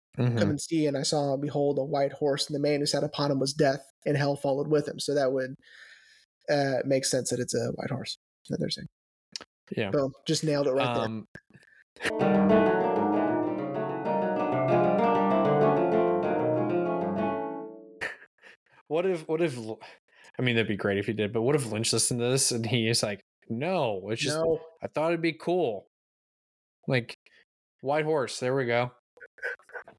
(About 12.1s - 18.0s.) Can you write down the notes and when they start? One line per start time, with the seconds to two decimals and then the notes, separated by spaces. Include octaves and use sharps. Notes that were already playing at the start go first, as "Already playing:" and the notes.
Already playing: A3 D#4
12.19 D#3 G3 B3
12.34 G2
12.49 E3 A3
12.66 F#3
12.80 A#3 D4
12.96 G#2
13.12 E3 G#3 B3
13.27 A#2
13.43 G3 C4
13.58 C#3
13.74 F#3 A3
13.89 E3
14.05 G3 A#3 D#4
14.22 F#3
14.36 B3 D4
14.52 C3
14.68 F3 G#3 B3
14.84 G3
14.98 A#3
15.04 D4
15.15 G3
15.30 C4 E4
15.45 D3
15.61 F#3 A3 C#4
15.76 F3
15.92 A3 C4 F4
16.07 G2
16.23 D#3 F#3 A#3
16.39 B2
16.54 G#3 C#4 F4
16.69 F3
16.85 A3 C#4
17.01 G2
17.16 E3 A3 C#4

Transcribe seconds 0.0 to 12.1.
Mhm. Come and see, and I saw, behold, a white horse, and the man who sat upon him was Death, and hell followed with him. So that would uh, make sense that it's a white horse that they're. Yeah. Boom, just nailed it right there. Um,